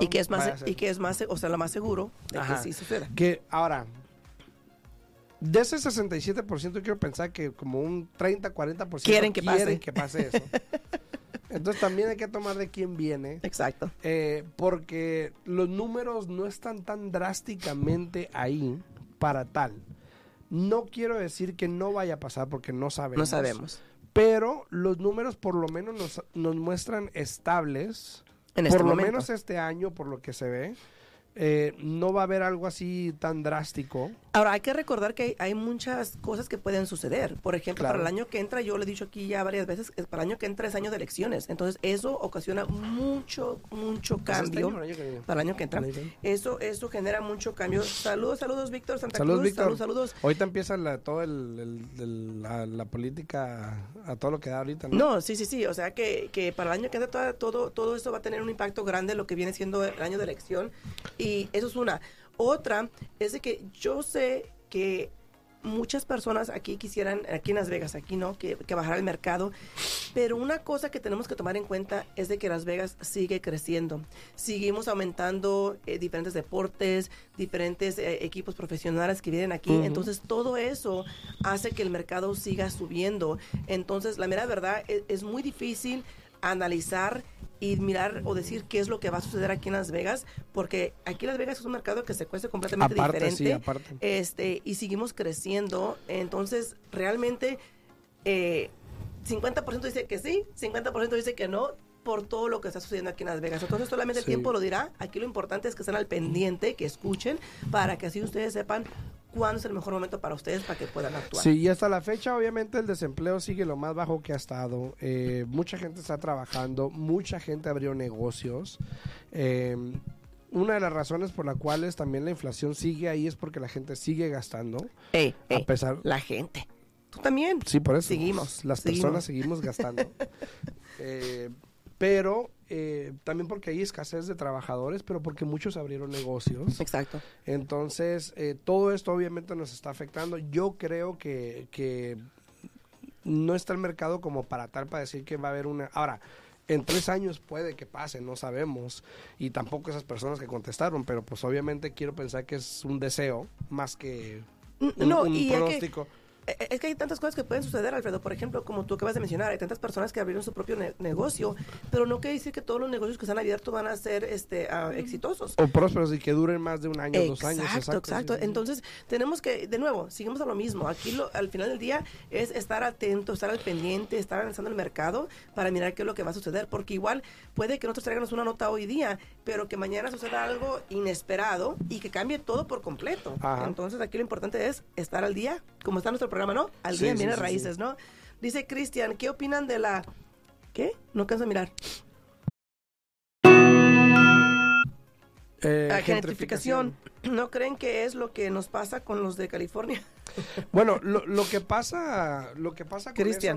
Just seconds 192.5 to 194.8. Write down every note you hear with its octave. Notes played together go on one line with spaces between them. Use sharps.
B2 D#3 E3 B3 F#4 E7
F6 E7